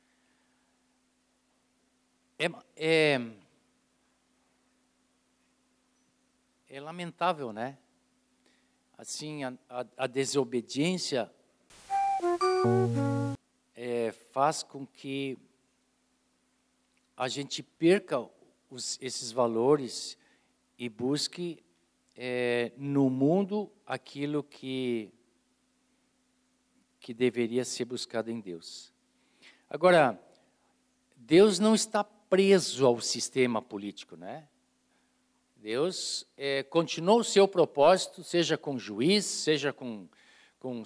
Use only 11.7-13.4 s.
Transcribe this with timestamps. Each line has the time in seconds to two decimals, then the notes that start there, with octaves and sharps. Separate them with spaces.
11.90 G5
12.21 F4
12.41 F#4 D6
12.64 A#2
12.94 C#4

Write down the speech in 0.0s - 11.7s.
é, é, é lamentável, né? Assim, a, a, a desobediência